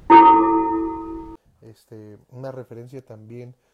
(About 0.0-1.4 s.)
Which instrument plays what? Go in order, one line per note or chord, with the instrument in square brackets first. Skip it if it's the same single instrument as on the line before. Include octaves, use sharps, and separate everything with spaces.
[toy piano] E4 F#4 A4 D6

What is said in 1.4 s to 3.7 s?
este, una referencia también